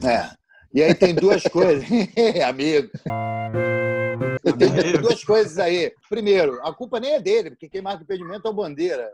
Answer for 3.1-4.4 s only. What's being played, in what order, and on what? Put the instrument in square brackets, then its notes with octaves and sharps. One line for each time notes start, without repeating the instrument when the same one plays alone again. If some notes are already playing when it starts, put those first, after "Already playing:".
Already playing: [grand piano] A2 [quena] F5
[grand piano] A#2 [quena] C5
[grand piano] C3 [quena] C5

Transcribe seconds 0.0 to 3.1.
É. E aí tem duas coisas, amigo.